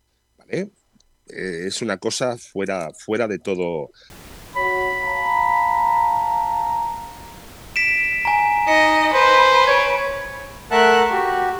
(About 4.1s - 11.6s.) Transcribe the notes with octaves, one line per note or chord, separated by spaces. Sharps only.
F#4 C#5 B5
F5 A5 A#5
B6 D7 E7
G#5 A#5
D#4 D#5 C#7
B4 C5
C#5 G#6 D7
A3 A#4 E5 F#5 A5 F#6
F#4 G4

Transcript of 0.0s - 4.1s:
¿Vale? Eh, es una cosa fuera, fuera de todo